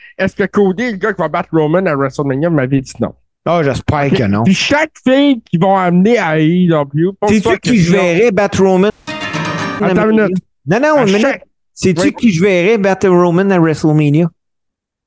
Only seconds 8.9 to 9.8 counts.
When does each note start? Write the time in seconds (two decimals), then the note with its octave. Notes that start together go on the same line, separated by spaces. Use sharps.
9.07 D#4 D#5 F5
9.21 F4 A4 C#5 F5
9.33 F#3 A3 E4 F4 A#4 C5
9.45 F3 G3 B3 D#5 G5
9.58 B3 C#4 G4 D5 G5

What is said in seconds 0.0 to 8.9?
Est-ce que Cody le gars qui va battre Roman à WrestleMania? M'avez dit non? Ah, j'espère que non. Puis chaque fille qu'ils vont amener à AEW, Sais-tu la qui je verrais battre Roman